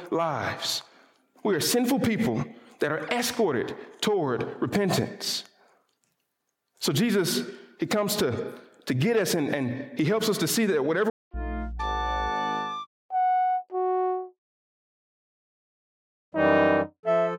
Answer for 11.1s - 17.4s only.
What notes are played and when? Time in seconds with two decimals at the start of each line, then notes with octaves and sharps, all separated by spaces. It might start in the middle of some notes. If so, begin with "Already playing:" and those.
11.33 A#1 A3 D#4 F4
11.80 G#1 F#5 A5 D6
13.13 F#5
13.73 F#4
16.35 F#2 E3 G3 D#4
17.06 F3 A4 E5